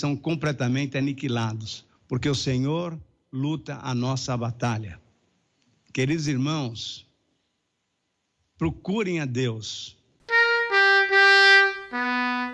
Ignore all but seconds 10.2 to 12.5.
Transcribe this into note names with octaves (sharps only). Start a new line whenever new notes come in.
A#4
G4
G4
B3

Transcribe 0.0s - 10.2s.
são completamente aniquilados, porque o Senhor luta a nossa batalha. Queridos irmãos, procurem a Deus